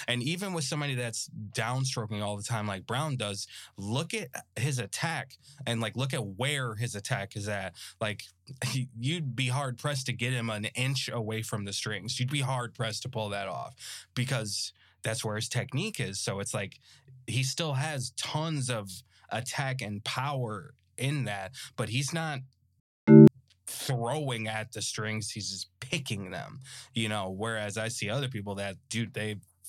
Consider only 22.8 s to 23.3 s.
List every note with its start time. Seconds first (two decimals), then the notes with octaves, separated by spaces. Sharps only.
23.07 D3 A3 E4 G4